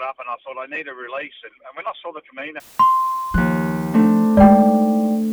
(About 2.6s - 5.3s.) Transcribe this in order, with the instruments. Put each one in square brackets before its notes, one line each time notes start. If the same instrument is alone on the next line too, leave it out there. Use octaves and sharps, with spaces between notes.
[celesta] C6
[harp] D#2 F#6 [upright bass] F3
[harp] A3 C4 D4
[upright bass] G#3 D#4 [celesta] D5 G5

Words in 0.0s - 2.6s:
up, and I thought I need a release. And, and when I saw the Camino,